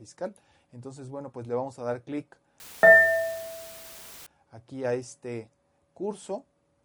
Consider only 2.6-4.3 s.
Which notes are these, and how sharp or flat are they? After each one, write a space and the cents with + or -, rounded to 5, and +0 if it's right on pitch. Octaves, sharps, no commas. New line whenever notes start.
E5 +0